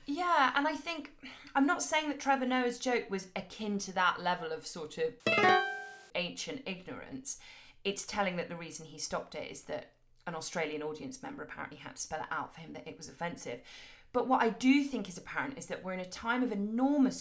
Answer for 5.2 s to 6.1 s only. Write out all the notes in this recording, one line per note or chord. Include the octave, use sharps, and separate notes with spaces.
E5
F5
G#4
F#4
G5